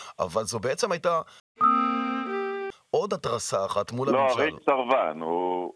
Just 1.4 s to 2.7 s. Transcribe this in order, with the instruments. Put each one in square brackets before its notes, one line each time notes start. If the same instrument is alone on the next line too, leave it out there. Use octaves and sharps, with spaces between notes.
[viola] A#3 C4 [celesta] D#6 E6
[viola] G4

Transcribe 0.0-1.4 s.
אבל זו בעצם הייתה